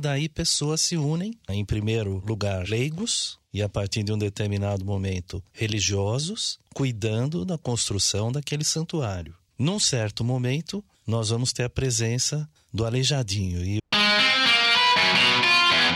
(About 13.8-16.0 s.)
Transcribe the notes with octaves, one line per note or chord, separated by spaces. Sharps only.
G#3
C4
A#3
B4
F#2
B2
F4
E2